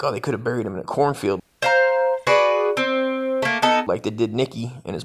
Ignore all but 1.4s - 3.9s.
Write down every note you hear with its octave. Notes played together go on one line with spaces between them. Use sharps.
C5 F5 A#5
F#4 G#4 B4 D5
C4
A3 A#3
B3 D#4 A4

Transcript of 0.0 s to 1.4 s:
oh, they could have buried him in a cornfield